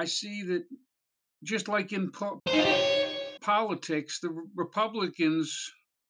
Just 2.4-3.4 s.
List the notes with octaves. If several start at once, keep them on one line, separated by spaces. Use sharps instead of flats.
C5
D#4
F4
G4
C#5